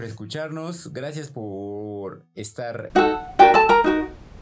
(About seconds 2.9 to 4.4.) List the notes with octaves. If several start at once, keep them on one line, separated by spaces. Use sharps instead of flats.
D#4 F#4 A4 F#5
D4 F#4 G4 A#4 G5
A4 A5
A#4 A#5
D#4 F#4 A#4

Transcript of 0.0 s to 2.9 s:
escucharnos. Gracias por estar